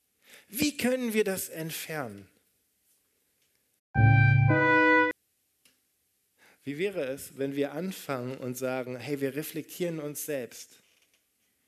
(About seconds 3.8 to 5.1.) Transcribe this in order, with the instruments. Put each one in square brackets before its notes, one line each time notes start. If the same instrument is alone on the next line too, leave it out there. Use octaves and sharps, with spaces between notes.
[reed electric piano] C#2 A2 C#3 [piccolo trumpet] G5
[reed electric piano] D#4 [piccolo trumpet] B4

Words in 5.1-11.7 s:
Wie wäre es, wenn wir anfangen und sagen, hey, wir reflektieren uns selbst?